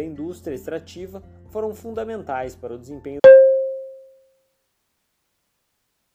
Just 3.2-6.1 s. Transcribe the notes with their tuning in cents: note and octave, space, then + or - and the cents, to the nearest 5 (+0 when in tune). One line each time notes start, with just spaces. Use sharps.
C5 +30